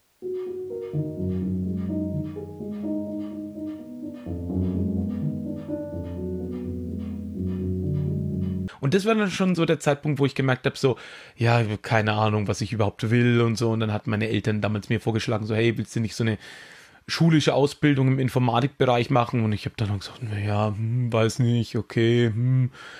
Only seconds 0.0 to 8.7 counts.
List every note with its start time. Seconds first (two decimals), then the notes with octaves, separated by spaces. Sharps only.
0.22 F#4
0.46 F#4
0.70 A#4
0.93 D#3
1.17 F#2
1.41 F#2
1.65 G#3
1.89 D#4
2.12 D#3
2.36 G#4
2.60 G#3
2.83 D#4
3.07 D#4
3.31 D#4
3.55 D#4
3.78 B3
4.02 D4
4.26 F2
4.49 F#2
4.74 G#3
4.97 B3
5.21 D#3
5.45 D4
5.68 D4
5.92 F2
6.16 F#3
6.40 B3
6.63 F2
6.87 G#3
7.11 B3
7.34 F#2
7.58 F#2
7.82 D3
8.06 G#3
8.29 F#2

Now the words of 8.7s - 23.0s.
Und das war dann schon so der Zeitpunkt, wo ich gemerkt habe, so, ja, keine Ahnung, was ich überhaupt will und so. Und dann hatten meine Eltern damals mir vorgeschlagen, so, hey, willst du nicht so eine schulische Ausbildung im Informatikbereich machen? Und ich habe dann gesagt, naja, hm, weiß nicht, okay, hm